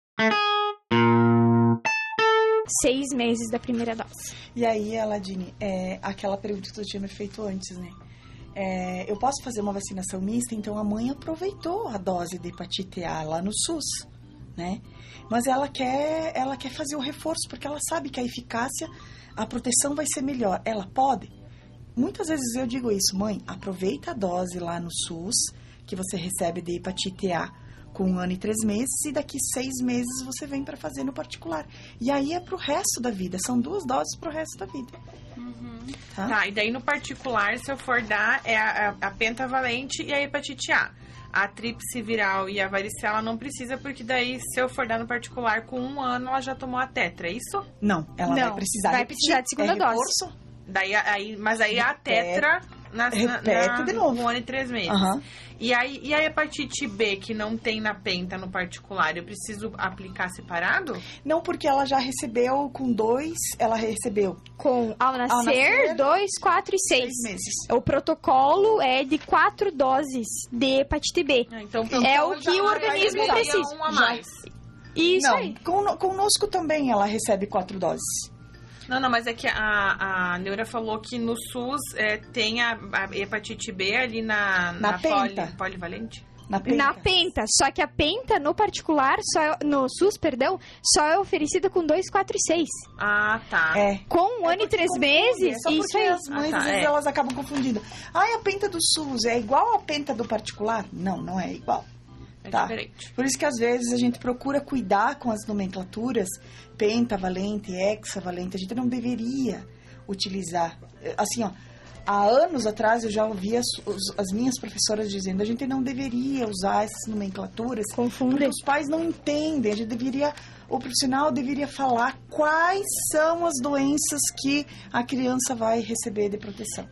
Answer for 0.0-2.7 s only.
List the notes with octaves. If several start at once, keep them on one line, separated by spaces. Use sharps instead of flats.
A3
G#4
A#2
A5
A4